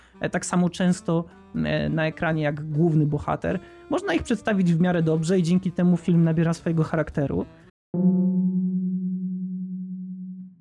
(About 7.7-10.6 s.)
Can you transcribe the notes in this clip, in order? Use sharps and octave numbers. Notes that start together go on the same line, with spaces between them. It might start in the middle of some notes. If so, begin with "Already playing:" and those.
F3 F#3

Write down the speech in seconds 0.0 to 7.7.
e, tak samo często e, na ekranie jak główny bohater. Można ich przedstawić w miarę dobrze i dzięki temu film nabiera swojego charakteru.